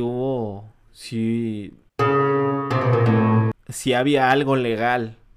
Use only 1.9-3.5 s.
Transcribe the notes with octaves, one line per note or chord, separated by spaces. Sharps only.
C#3
C3
B2
A#2
A2